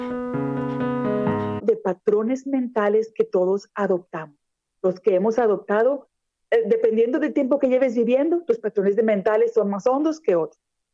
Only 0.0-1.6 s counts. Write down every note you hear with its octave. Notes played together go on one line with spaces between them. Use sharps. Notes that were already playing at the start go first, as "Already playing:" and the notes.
Already playing: B3
B3
C#3
B3
B3
G#3
G#2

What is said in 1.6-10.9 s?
de patrones mentales que todos adoptamos. Los que hemos adoptado, eh, dependiendo del tiempo que lleves viviendo, tus patrones de mentales son más hondos que otros.